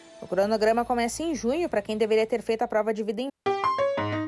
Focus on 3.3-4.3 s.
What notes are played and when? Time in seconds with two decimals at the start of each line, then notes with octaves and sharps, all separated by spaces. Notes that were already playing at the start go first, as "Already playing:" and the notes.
3.46 G4
3.64 C6
3.78 C#5
3.97 G#2
4.12 D#4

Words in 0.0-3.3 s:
O cronograma começa em junho para quem deveria ter feito a prova de vida em